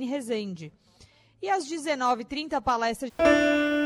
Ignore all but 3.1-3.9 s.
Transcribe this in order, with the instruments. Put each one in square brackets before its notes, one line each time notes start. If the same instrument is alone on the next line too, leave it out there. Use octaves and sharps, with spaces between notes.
[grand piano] E4
D4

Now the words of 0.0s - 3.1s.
Rezende. E às 19h30, palestra